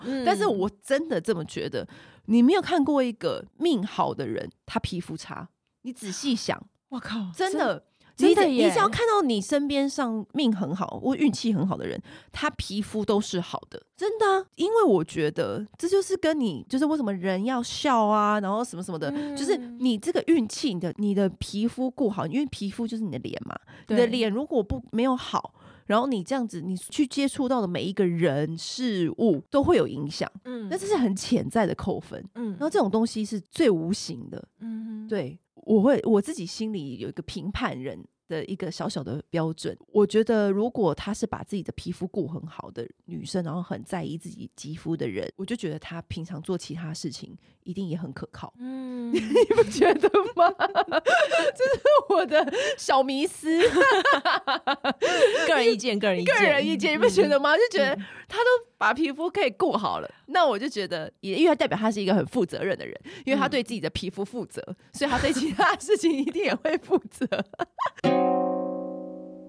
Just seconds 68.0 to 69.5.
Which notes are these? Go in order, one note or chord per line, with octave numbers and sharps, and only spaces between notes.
F#3 C4 D#4